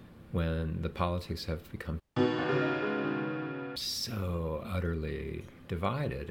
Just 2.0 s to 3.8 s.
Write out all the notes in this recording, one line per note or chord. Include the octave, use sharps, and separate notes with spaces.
B2 D#3
D#2
C#3
D#4
G#3
D#3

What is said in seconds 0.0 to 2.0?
when the politics have become